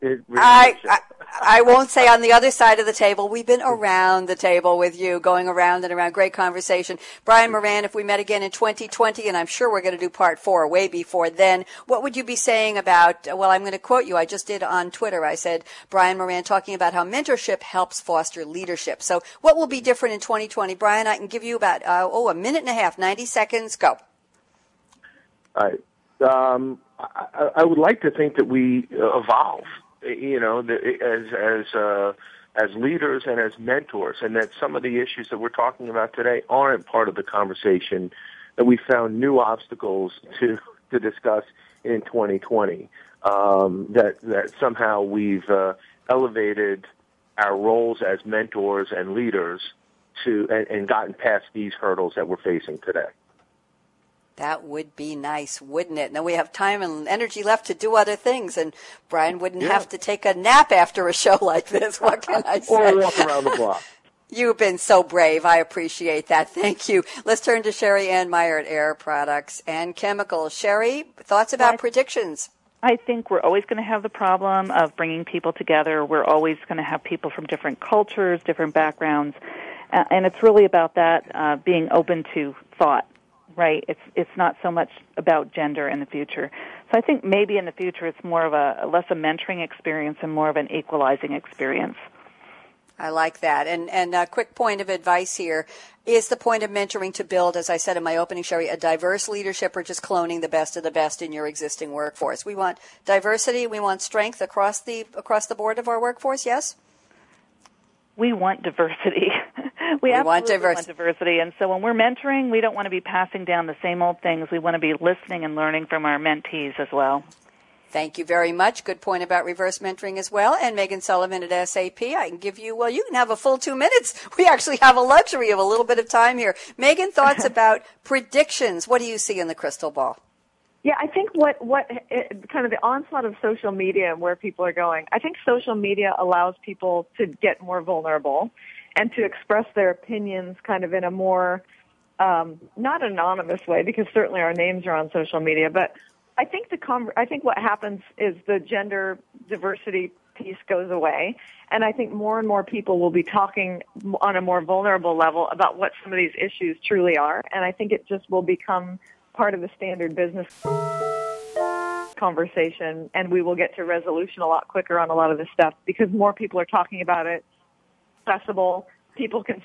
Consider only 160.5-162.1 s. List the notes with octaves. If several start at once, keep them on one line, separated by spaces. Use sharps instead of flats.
D3 D#3 G#4 A4 E5 A#5
A4 F#5
F4 A4 D#5 F5 A5